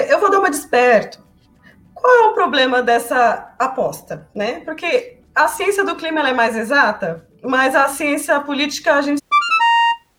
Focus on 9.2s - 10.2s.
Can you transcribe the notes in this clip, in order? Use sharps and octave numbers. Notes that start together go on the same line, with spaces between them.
D6
F6
E6
A#5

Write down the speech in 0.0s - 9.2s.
eu vou dar uma desperto. Qual é o problema dessa aposta? Né? Porque a ciência do clima é mais exata, mas a ciência política a gente